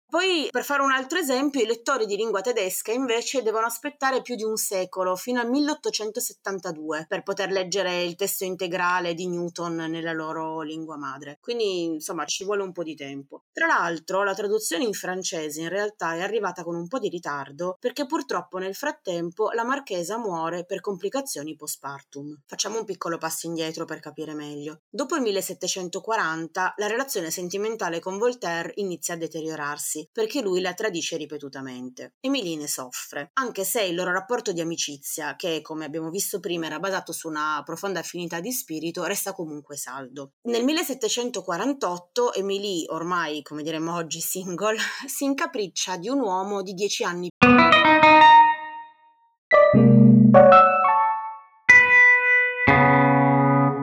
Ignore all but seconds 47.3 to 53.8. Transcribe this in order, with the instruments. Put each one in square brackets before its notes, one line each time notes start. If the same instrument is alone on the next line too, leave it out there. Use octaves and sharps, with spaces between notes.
[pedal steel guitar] B3
E4
D#5
D#4
D#4
A#5
[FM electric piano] D5 D#5 B6
C3 G#3 A#3
C#5 D5 F#5
F#5 E6
A5 C#6
[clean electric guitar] B4
C#3 B3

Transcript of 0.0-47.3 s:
Poi, per fare un altro esempio, i lettori di lingua tedesca invece devono aspettare più di un secolo, fino al 1872, per poter leggere il testo integrale di Newton nella loro lingua madre. Quindi insomma ci vuole un po' di tempo. Tra l'altro la traduzione in francese in realtà è arrivata con un po' di ritardo perché purtroppo nel frattempo la marchesa muore per complicazioni postpartum. Facciamo un piccolo passo indietro per capire meglio. Dopo il 1740 la relazione sentimentale con Voltaire inizia a deteriorarsi perché lui la tradisce ripetutamente. Emilie ne soffre, anche se il loro rapporto di amicizia, che come abbiamo visto prima era basato su una profonda affinità di spirito, resta comunque saldo. Nel 1740 1948 Emily, ormai come diremmo oggi single, si incapriccia di un uomo di dieci anni